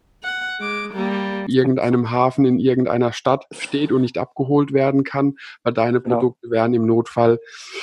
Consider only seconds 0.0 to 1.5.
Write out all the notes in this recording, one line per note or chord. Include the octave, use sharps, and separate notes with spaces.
F#5
G#3 D6
G3 A#3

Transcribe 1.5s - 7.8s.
irgendeinem Hafen in irgendeiner Stadt steht und nicht abgeholt werden kann, weil deine genau. Produkte werden im Notfall